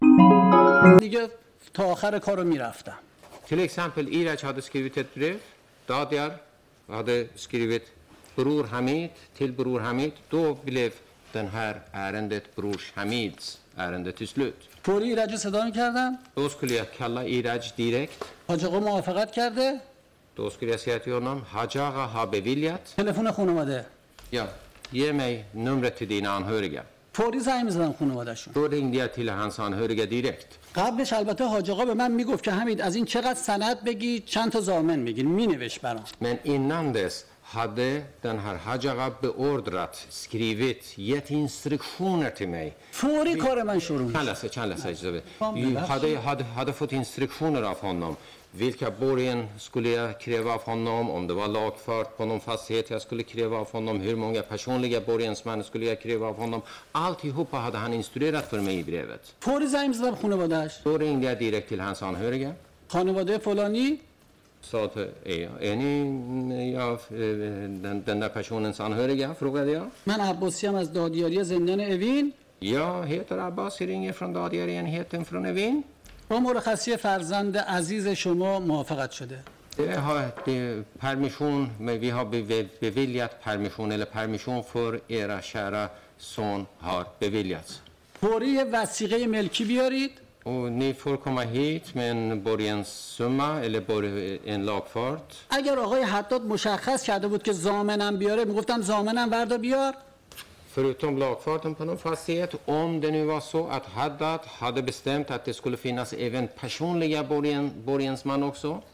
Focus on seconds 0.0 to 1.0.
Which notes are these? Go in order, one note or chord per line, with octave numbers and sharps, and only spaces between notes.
C4 D#4 D#7
F#3 F5 B5
G#4
F4 C#5 G#5 B5 D#6 E6
F6
F3 F#3 F#4 C#5 C7 D#7